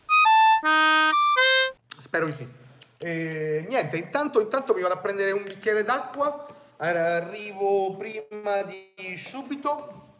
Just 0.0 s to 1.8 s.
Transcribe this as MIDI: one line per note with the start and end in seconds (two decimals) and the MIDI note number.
0.10 0.23 87
0.25 0.55 81
0.65 1.09 63
1.13 1.35 86
1.37 1.65 72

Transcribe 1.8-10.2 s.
Spero di sì. E, niente, intanto, intanto mi vado a prendere un bicchiere d'acqua. Arrivo prima di subito.